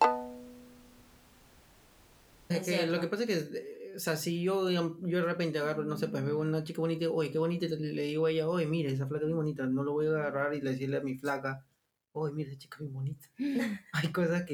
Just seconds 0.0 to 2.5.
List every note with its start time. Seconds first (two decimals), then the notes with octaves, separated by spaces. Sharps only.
0.01 B3 D#5 A5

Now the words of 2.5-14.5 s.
Es que cierto. lo que pasa es que, eh, o sea, si yo, yo de repente agarro, no sé, pues veo una chica bonita, oye, qué bonita, le, le digo a ella, oye, mira, esa flaca es bien bonita, no lo voy a agarrar y decirle a mi flaca, oye, mira, esa chica es bien bonita. hay cosas que